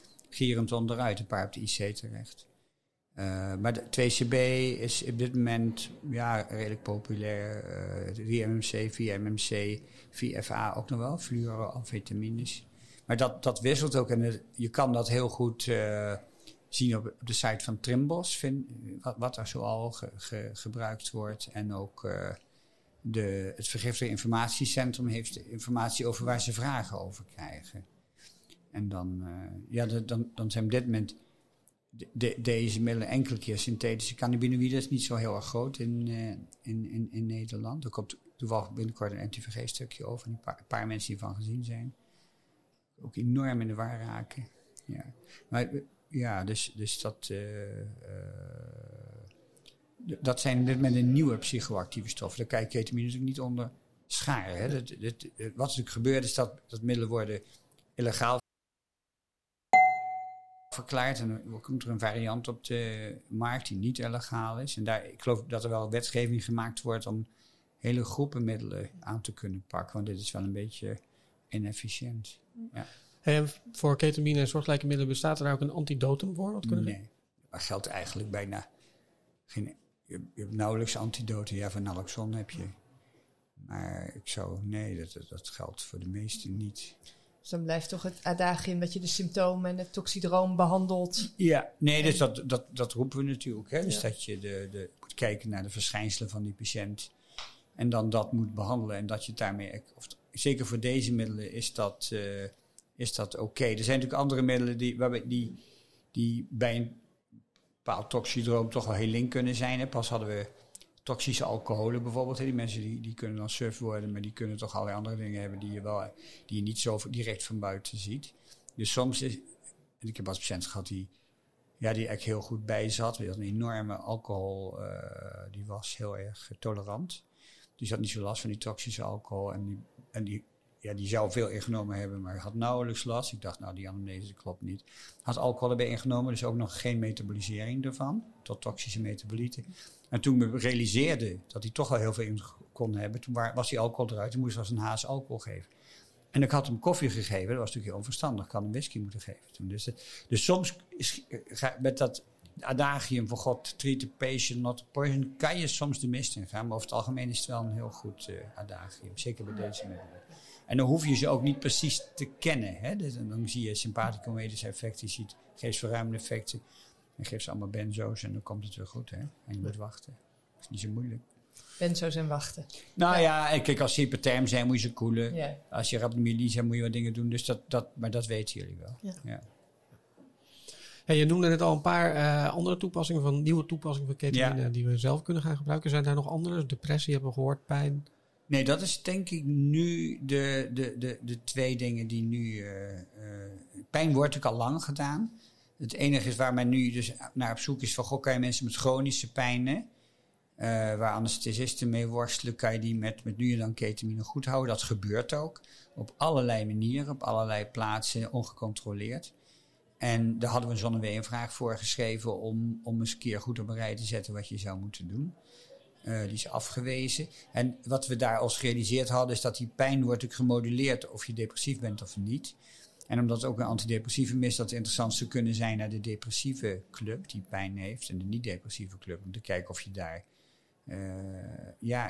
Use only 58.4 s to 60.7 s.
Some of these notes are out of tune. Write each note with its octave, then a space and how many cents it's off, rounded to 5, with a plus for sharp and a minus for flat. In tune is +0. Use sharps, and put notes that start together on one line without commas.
F#5 +15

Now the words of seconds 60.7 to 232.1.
verklaard. En dan komt er een variant op de markt die niet illegaal is. En daar, ik geloof dat er wel wetgeving gemaakt wordt om hele groepen middelen aan te kunnen pakken. Want dit is wel een beetje inefficiënt. Ja. En voor ketamine en soortgelijke middelen bestaat er daar ook een antidotum voor? Wat kunnen nee. Maar geldt eigenlijk bijna geen. Je, je hebt nauwelijks antidoten. Ja, van naloxon heb je. Maar ik zou. Nee, dat, dat geldt voor de meesten niet. Dus dan blijft toch het adagium dat je de symptomen en het toxidroom behandelt. Ja, nee, dus dat, dat, dat roepen we natuurlijk. Hè? Dus ja. dat je de, de, moet kijken naar de verschijnselen van die patiënt. En dan dat moet behandelen. En dat je daarmee. Of, zeker voor deze middelen is dat, uh, is dat oké. Okay. Er zijn natuurlijk andere middelen die, waarbij die, die bij een bepaald toxidroom toch wel heel link kunnen zijn. Hè? Pas hadden we toxische alcoholen bijvoorbeeld. Die mensen die, die kunnen dan surf worden, maar die kunnen toch allerlei andere dingen hebben die je, wel, die je niet zo direct van buiten ziet. Dus soms is, ik heb als patiënt gehad die, ja, die eigenlijk heel goed bij zat. Die had een enorme alcohol, uh, die was heel erg tolerant. Die zat niet zo last van die toxische alcohol en die, en die ja, die zou veel ingenomen hebben, maar had nauwelijks last. Ik dacht, nou, die anamnese klopt niet. Had alcohol erbij ingenomen, dus ook nog geen metabolisering ervan, tot toxische metabolieten. En toen we realiseerden dat hij toch wel heel veel in kon hebben, toen was die alcohol eruit, toen moest als een haas alcohol geven. En ik had hem koffie gegeven, dat was natuurlijk heel onverstandig. Ik had hem whisky moeten geven toen. Dus, dus soms met dat adagium van God, treat the patient, not the poison, kan je soms de mist in gaan. Maar over het algemeen is het wel een heel goed uh, adagium, zeker bij deze middelen. En dan hoef je ze ook niet precies te kennen. Hè? Dus dan zie je sympathico-medische effecten, je ziet geestverruimende effecten. En geef ze allemaal benzo's en dan komt het weer goed. Hè? En je moet wachten. Dat is niet zo moeilijk. Benzo's en wachten. Nou ja, ja kijk, als ze hyperterm zijn moet je ze koelen. Ja. Als je rhabdomyolyse hebt moet je wat dingen doen. Dus dat, dat, maar dat weten jullie wel. Ja. ja. Ja, je noemde net al een paar uh, andere toepassingen van nieuwe toepassingen van ketamine Ja. die we zelf kunnen gaan gebruiken. Zijn daar nog andere? Depressie hebben we gehoord, pijn. Nee, dat is denk ik nu de, de, de, de twee dingen die nu. Uh, uh, pijn wordt ook al lang gedaan. Het enige is waar men nu dus naar op zoek is van, goh, kan je mensen met chronische pijnen, uh, waar anesthesisten mee worstelen, kan je die met, met nu en dan ketamine goed houden. Dat gebeurt ook. Op allerlei manieren, op allerlei plaatsen, ongecontroleerd. En daar hadden we Zonnewee een vraag voor geschreven om, om eens een keer goed op een rij te zetten wat je zou moeten doen. Uh, die is afgewezen. En wat we daar als gerealiseerd hadden, is dat die pijn wordt gemoduleerd of je depressief bent of niet. En omdat ook een antidepressieve is, dat interessant zou kunnen zijn naar de depressieve club die pijn heeft en de niet-depressieve club. Om te kijken of je daar uh, ja,